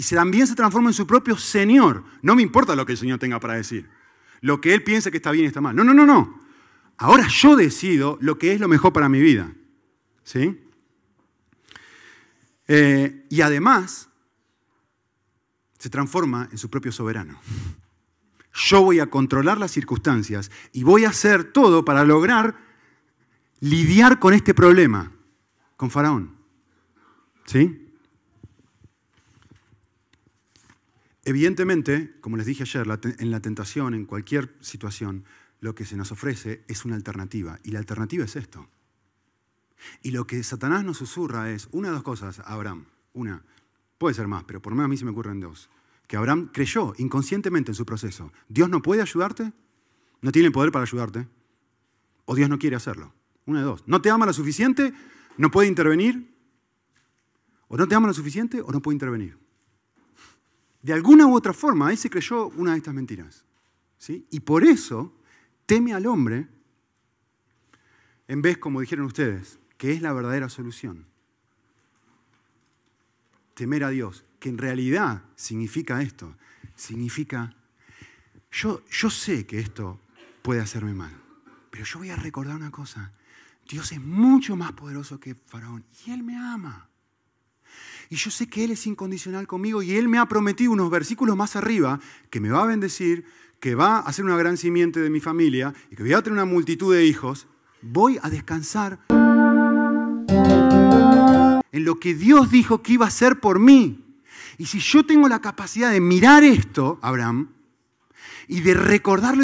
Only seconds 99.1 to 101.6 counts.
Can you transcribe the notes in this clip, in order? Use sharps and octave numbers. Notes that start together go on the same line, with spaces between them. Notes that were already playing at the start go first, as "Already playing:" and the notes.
Already playing: A#3 D4
G3 C4
G3
F3
G3
A#3
D4
D4
F4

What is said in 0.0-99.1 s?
también se transforma en su propio Señor. No me importa lo que el Señor tenga para decir. Lo que Él piense que está bien y está mal. No, no, no, no. Ahora yo decido lo que es lo mejor para mi vida. ¿Sí? Eh, y además, se transforma en su propio soberano. Yo voy a controlar las circunstancias y voy a hacer todo para lograr lidiar con este problema, con Faraón. ¿Sí? Evidentemente, como les dije ayer, en la tentación, en cualquier situación, lo que se nos ofrece es una alternativa. Y la alternativa es esto. Y lo que Satanás nos susurra es una de dos cosas Abraham. Una, puede ser más, pero por lo menos a mí se me ocurren dos. Que Abraham creyó inconscientemente en su proceso. Dios no puede ayudarte, no tiene poder para ayudarte, o Dios no quiere hacerlo. Una de dos. No te ama lo suficiente, no puede intervenir, o no te ama lo suficiente o no puede intervenir. De alguna u otra forma, él se creyó una de estas mentiras. ¿sí? Y por eso teme al hombre en vez, como dijeron ustedes, que es la verdadera solución. Temer a Dios, que en realidad significa esto. Significa, yo, yo sé que esto puede hacerme mal, pero yo voy a recordar una cosa. Dios es mucho más poderoso que Faraón y Él me ama. Y yo sé que Él es incondicional conmigo y Él me ha prometido unos versículos más arriba que me va a bendecir, que va a hacer una gran simiente de mi familia y que voy a tener una multitud de hijos. Voy a descansar